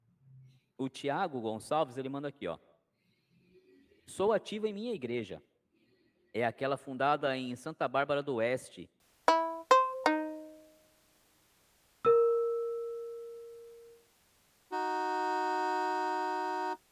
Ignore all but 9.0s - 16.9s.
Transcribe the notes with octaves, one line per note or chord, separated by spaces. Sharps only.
E4
C5
D#4
A#4 E6
D#4 F#4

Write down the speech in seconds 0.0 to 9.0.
O Tiago Gonçalves, ele manda aqui, ó. Sou ativo em minha igreja. É aquela fundada em Santa Bárbara do Oeste.